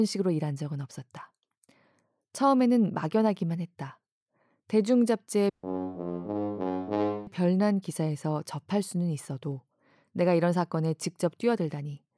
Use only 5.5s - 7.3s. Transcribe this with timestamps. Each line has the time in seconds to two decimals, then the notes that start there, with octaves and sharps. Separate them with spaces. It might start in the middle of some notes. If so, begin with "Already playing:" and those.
5.63 F#2
5.95 F2
6.26 G#2
6.57 F#2
6.88 G#2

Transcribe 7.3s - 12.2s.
별난 기사에서 접할 수는 있어도 내가 이런 사건에 직접 뛰어들다니